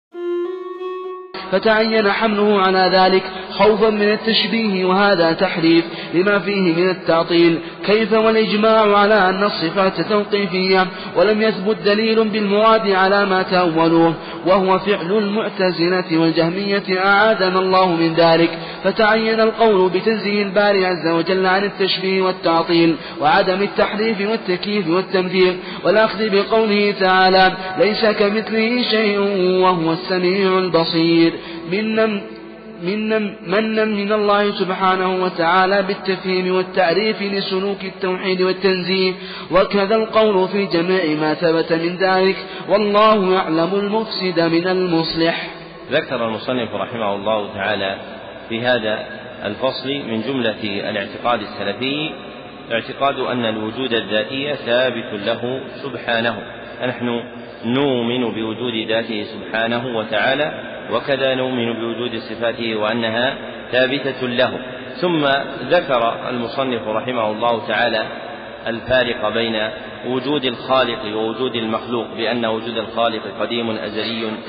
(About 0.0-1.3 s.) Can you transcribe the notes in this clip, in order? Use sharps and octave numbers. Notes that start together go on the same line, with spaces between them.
F4
F#4
F#4